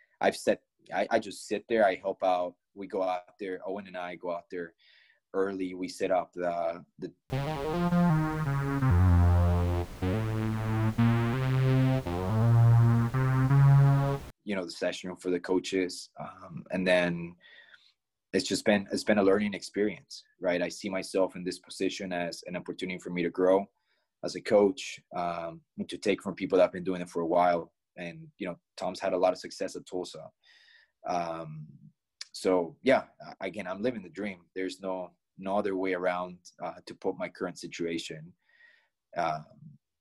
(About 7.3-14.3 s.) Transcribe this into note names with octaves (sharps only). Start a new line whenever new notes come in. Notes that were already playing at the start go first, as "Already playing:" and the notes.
C3
C#3
D#3
C#3
D#3
F3
F3
D#3
C#3
C3
F2
F#2
F2
F#2
A2
A#2
C3
F2
F#2
A2
A#2
C3
C#3